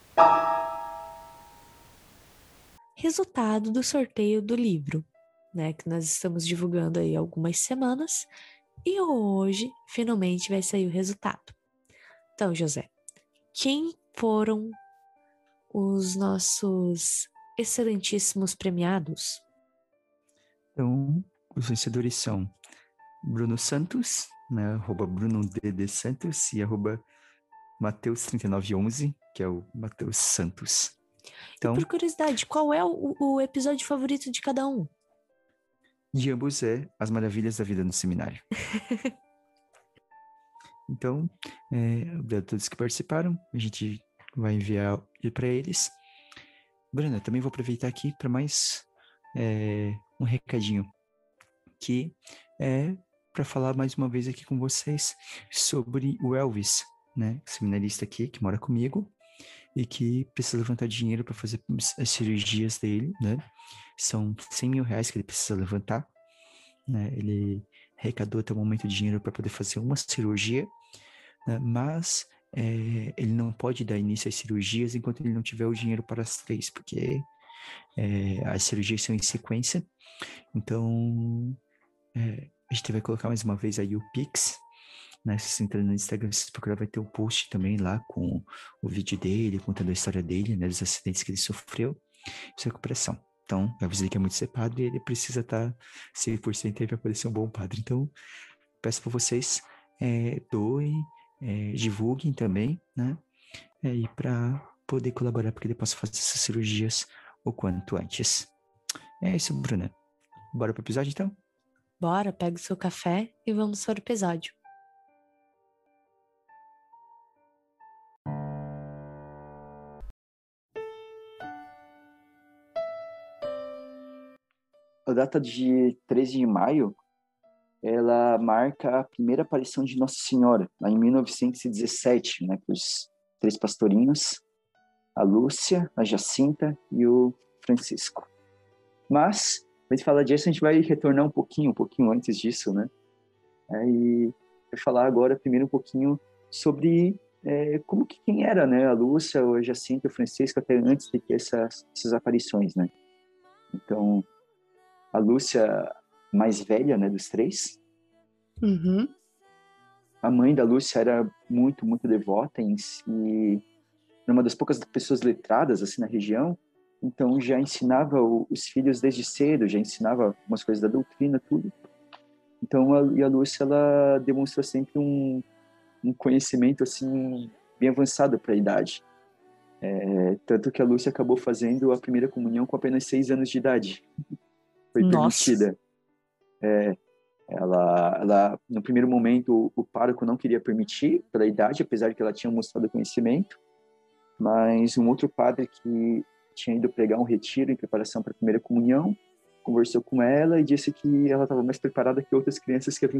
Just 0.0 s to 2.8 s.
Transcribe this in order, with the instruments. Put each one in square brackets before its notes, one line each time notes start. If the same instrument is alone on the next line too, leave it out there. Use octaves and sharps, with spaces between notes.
[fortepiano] E5 G#5 A#5 D6 E6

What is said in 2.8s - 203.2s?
resultado do sorteio do livro, né, que nós estamos divulgando aí algumas semanas, e hoje, finalmente, vai sair o resultado. Então, José, quem foram os nossos excelentíssimos premiados? Então, os vencedores são Bruno Santos, né? Arroba Bruno DD Santos e arroba Mateus3911, que é o Mateus Santos. Então, e por curiosidade, qual é o, o, episódio favorito de cada um? De ambos é As Maravilhas da Vida no Seminário. então, é, obrigado a todos que participaram. A gente vai enviar para eles. Bruna, também vou aproveitar aqui para mais é, um recadinho, que é para falar mais uma vez aqui com vocês sobre o Elvis, né? Seminarista aqui que mora comigo e que precisa levantar dinheiro para fazer as cirurgias dele, né? São 100 mil reais que ele precisa levantar, né? Ele arrecadou até o momento dinheiro para poder fazer uma cirurgia, né? mas é, ele não pode dar início às cirurgias enquanto ele não tiver o dinheiro para as três, porque é, as cirurgias são em sequência. Então, é, a gente vai colocar mais uma vez aí o Pix, né? Se você entrar no Instagram, se procurar, vai ter um post também lá com o vídeo dele, contando a história dele, né? Dos acidentes que ele sofreu sua recuperação. Então, eu avisei que é muito ser padre e ele precisa estar 100% aí para poder ser um bom padre. Então, peço para vocês, é, doem, é, divulguem também, né? É, e para poder colaborar para que ele possa fazer essas cirurgias o quanto antes. É isso, Bruna. Bora para o episódio, então? Bora, pega o seu café e vamos para o episódio. A data de 13 de maio, ela marca a primeira aparição de Nossa Senhora, lá em 1917, né, para os três pastorinhos, a Lúcia, a Jacinta e o Francisco. Mas a gente fala disso, a gente vai retornar um pouquinho, um pouquinho antes disso, né? É, e falar agora primeiro um pouquinho sobre é, como que quem era, né? A Lúcia, o Jacinto, o Francisco, até antes de ter essas, essas aparições, né? Então, a Lúcia mais velha, né, dos três. Uhum. A mãe da Lúcia era muito, muito devota em si, era uma das poucas pessoas letradas, assim, na região, então já ensinava os filhos desde cedo, já ensinava algumas coisas da doutrina, tudo. Então a, e a Lúcia ela demonstra sempre um, um conhecimento assim bem avançado para a idade. É, tanto que a Lúcia acabou fazendo a primeira comunhão com apenas seis anos de idade. Foi Nossa. permitida. É, ela, ela, no primeiro momento, o, o pároco não queria permitir pela idade, apesar de que ela tinha mostrado conhecimento. Mas um outro padre que tinha ido pregar um retiro em preparação para a primeira comunhão, conversou com ela e disse que ela estava mais preparada que outras crianças que haviam